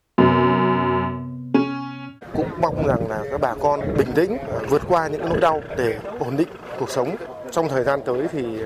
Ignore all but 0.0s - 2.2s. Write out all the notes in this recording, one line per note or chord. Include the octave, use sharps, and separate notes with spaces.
F#2 C3 B3
C#4